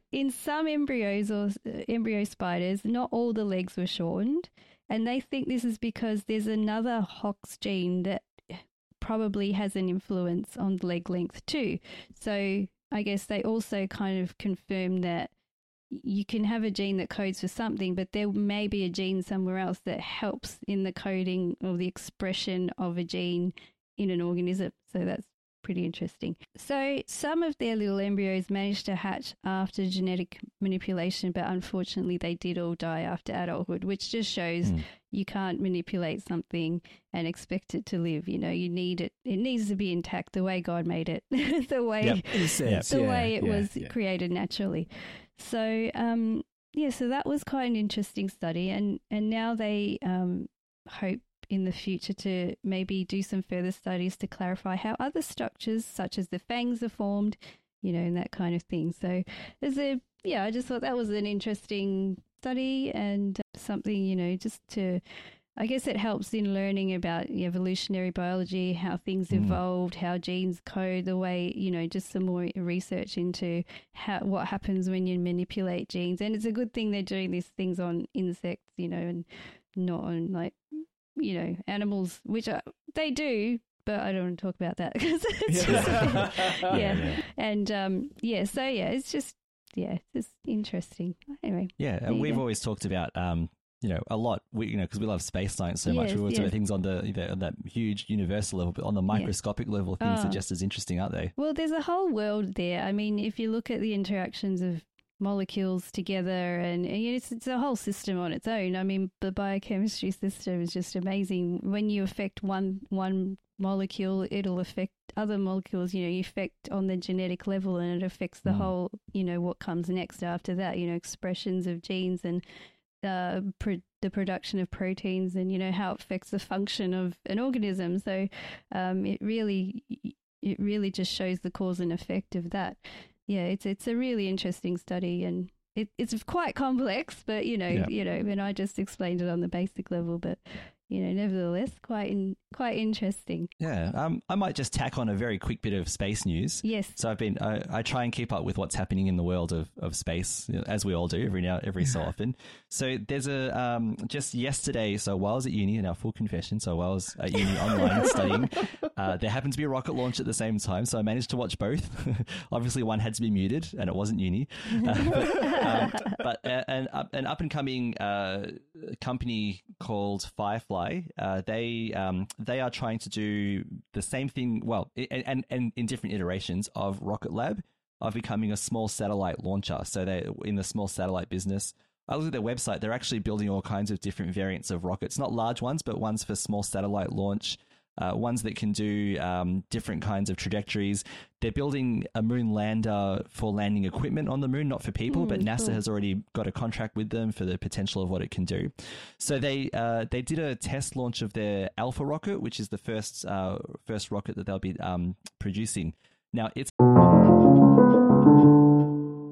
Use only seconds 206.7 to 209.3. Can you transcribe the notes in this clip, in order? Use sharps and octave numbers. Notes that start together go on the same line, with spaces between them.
B2
F2
F1
F3
C#3
C#2
B3
B3
C#2
D3
D3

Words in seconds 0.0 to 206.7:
in some embryos or uh, embryo spiders, not all the legs were shortened. And they think this is because there's another HOX gene that probably has an influence on the leg length too. So I guess they also kind of confirm that you can have a gene that codes for something, but there may be a gene somewhere else that helps in the coding or the expression of a gene in an organism. So that's pretty interesting. So some of their little embryos managed to hatch after genetic manipulation, but unfortunately they did all die after adulthood, which just shows Hmm. you can't manipulate something and expect it to live. You know, you need it. It needs to be intact the way God made it, the way Yep. in a sense, the yeah, way it yeah, was yeah. created naturally. So um, yeah, so that was quite an interesting study, and and now they um, hope in the future to maybe do some further studies to clarify how other structures, such as the fangs, are formed, you know, and that kind of thing. So there's a, yeah, I just thought that was an interesting study and something, you know, just to, I guess it helps in learning about evolutionary biology, how things evolved, how genes code, the way, you know, just some more research into how, what happens when you manipulate genes. And it's a good thing they're doing these things on insects, you know, and not on like, you know, animals, which are, they do, but I don't want to talk about that because it's just, yeah. And um, yeah, so yeah, it's just, yeah, it's just interesting. Anyway. Yeah, There and you we've always talked about, um, you know, a lot. We, you know, because we love space science so much. We always yes. about things on the you know, on that huge universal level, but on the microscopic level, things Ah. are just as interesting, aren't they? Well, there's a whole world there. I mean, if you look at the interactions of molecules together, and, and it's, it's a whole system on its own. I mean, the biochemistry system is just amazing. When you affect one one molecule, it'll affect other molecules. You know, you affect on the genetic level, and it affects the Mm. whole. You know, what comes next after that. You know, expressions of genes and pro- the production of proteins and you know how it affects the function of an organism. So um, it really it really just shows the cause and effect of that. Yeah, it's it's a really interesting study and it, it's quite complex, but you know Yeah. you know, and I just explained it on the basic level, but you know, nevertheless, quite in, quite interesting. Yeah, um, I might just tack on a very quick bit of space news. Yes. So I've been I, I try and keep up with what's happening in the world of, of space you know, as we all do every now every so often. So there's a um, just yesterday. So while I was at uni, and our full confession. So while I was at uni online studying, uh, there happened to be a rocket launch at the same time. So I managed to watch both. Obviously, one had to be muted, and it wasn't uni. Uh, but um, but uh, an up, an up and coming uh, company called Firefly, uh, they um, they are trying to do the same thing. Well, i- and and in different iterations of Rocket Lab of becoming a small satellite launcher. So they in the small satellite business. I looked at their website. They're actually building all kinds of different variants of rockets, not large ones, but ones for small satellite launch. Uh, ones that can do um, different kinds of trajectories. They're building a moon lander for landing equipment on the moon, not for people, but NASA cool. has already got a contract with them for the potential of what it can do. So they uh, they did a test launch of their Alpha rocket, which is the first uh, first rocket that they'll be um, producing. Now it's